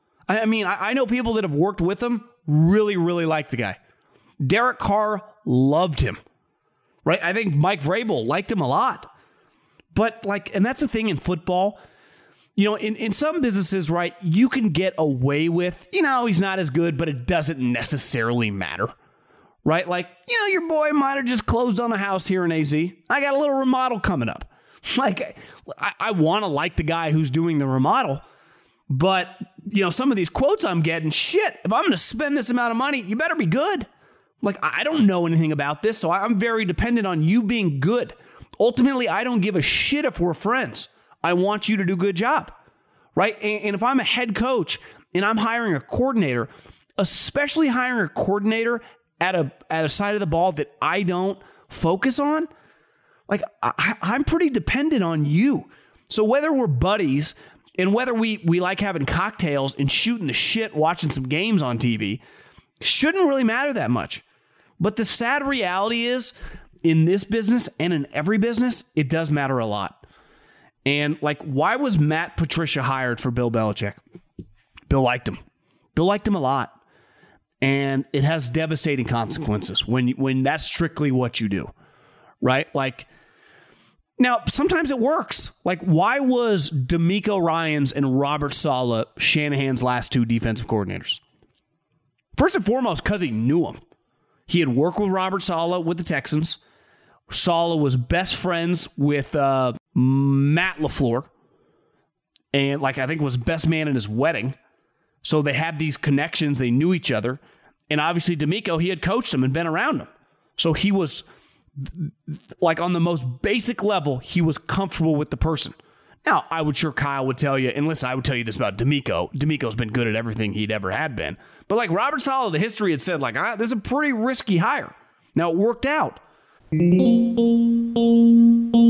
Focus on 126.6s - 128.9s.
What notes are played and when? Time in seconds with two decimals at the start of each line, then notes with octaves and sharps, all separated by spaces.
126.72 D#3
126.80 F3
126.92 F#3
126.99 C4
127.05 A#3
127.37 A#3
127.96 A#3
128.74 A#3